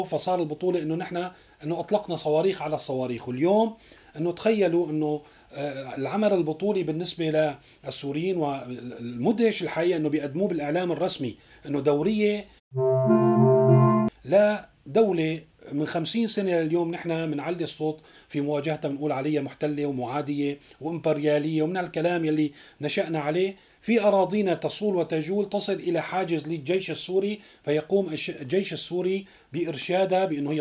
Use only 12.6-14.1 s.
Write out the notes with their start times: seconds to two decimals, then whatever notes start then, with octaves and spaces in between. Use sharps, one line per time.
12.74 C3
13.06 A3 F4
13.37 C3
13.68 A3 F4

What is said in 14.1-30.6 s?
لا دولة من خمسين سنة لليوم نحن بنعلي الصوت في مواجهتها بنقول عليها محتلة ومعادية وإمبريالية ومن الكلام يلي نشأنا عليه. في أراضينا تصول وتجول تصل إلى حاجز للجيش السوري فيقوم الجيش السوري بإرشادها بأنه هي